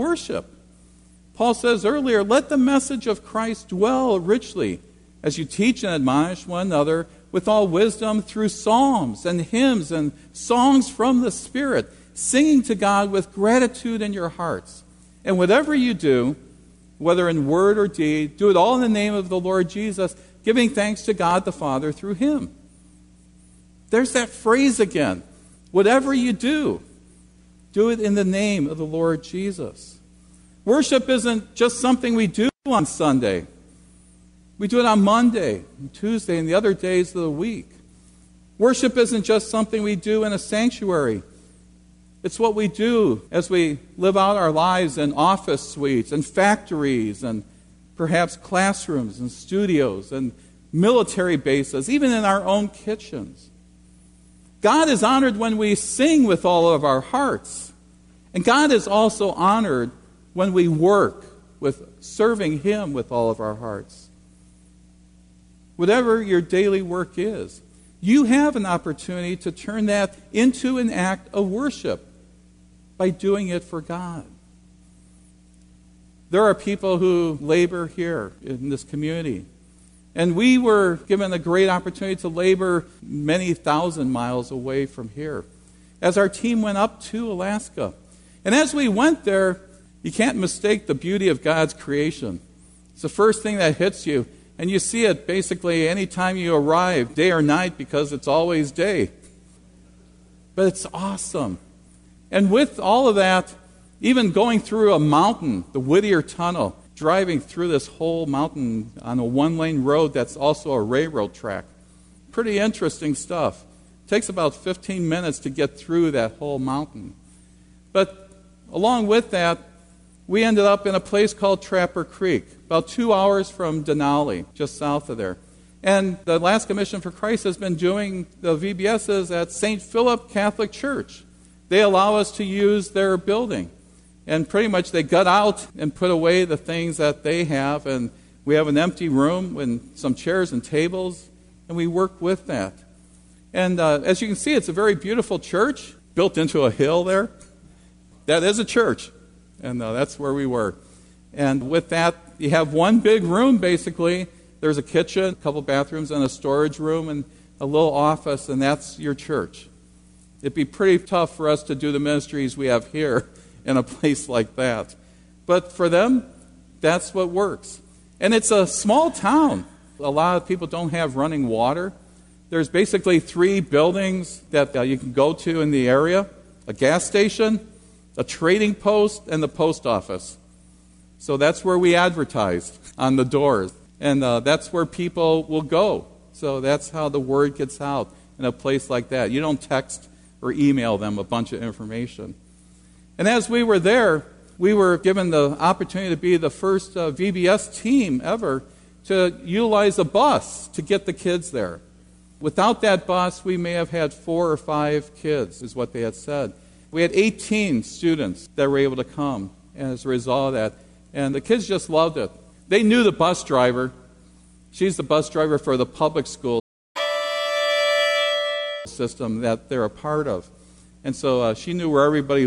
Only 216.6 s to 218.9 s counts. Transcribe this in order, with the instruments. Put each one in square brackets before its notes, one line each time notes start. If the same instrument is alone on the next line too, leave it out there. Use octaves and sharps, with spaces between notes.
[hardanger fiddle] D5 E5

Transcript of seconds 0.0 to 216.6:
worship. Paul says earlier, let the message of Christ dwell richly as you teach and admonish one another with all wisdom through psalms and hymns and songs from the Spirit, singing to God with gratitude in your hearts. And whatever you do, whether in word or deed, do it all in the name of the Lord Jesus, giving thanks to God the Father through him. There's that phrase again. Whatever you do, do it in the name of the Lord Jesus. Worship isn't just something we do on Sunday. We do it on Monday, and Tuesday, and the other days of the week. Worship isn't just something we do in a sanctuary. It's what we do as we live out our lives in office suites and factories and perhaps classrooms and studios and military bases, even in our own kitchens. God is honored when we sing with all of our hearts. And God is also honored when we work with serving Him with all of our hearts. Whatever your daily work is, you have an opportunity to turn that into an act of worship by doing it for God. There are people who labor here in this community. And we were given a great opportunity to labor many thousand miles away from here as our team went up to Alaska. And as we went there, you can't mistake the beauty of God's creation. It's the first thing that hits you. And you see it basically anytime you arrive, day or night, because it's always day. But it's awesome. And with all of that, even going through a mountain, the Whittier Tunnel, driving through this whole mountain on a one lane road that's also a railroad track. Pretty interesting stuff. Takes about 15 minutes to get through that whole mountain. But along with that, we ended up in a place called Trapper Creek, about two hours from Denali, just south of there. And the Alaska Mission for Christ has been doing the VBSs at St. Philip Catholic Church. They allow us to use their building. And pretty much they gut out and put away the things that they have. And we have an empty room and some chairs and tables, and we work with that. And uh, as you can see, it's a very beautiful church built into a hill there. That is a church. And uh, that's where we were. And with that, you have one big room basically. There's a kitchen, a couple bathrooms, and a storage room, and a little office, and that's your church. It'd be pretty tough for us to do the ministries we have here in a place like that. But for them, that's what works. And it's a small town. A lot of people don't have running water. There's basically three buildings that uh, you can go to in the area a gas station, a trading post, and the post office. So that's where we advertised on the doors. And uh, that's where people will go. So that's how the word gets out in a place like that. You don't text or email them a bunch of information. And as we were there, we were given the opportunity to be the first uh, VBS team ever to utilize a bus to get the kids there. Without that bus, we may have had four or five kids, is what they had said. We had 18 students that were able to come as a result of that. And the kids just loved it. They knew the bus driver. She's the bus driver for the public school